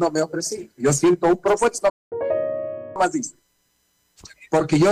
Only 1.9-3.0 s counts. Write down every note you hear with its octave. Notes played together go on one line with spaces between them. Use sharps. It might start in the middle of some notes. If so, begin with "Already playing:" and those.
A#4
C#5
D#5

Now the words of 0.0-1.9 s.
no me ofrecí. Yo siento un propuesto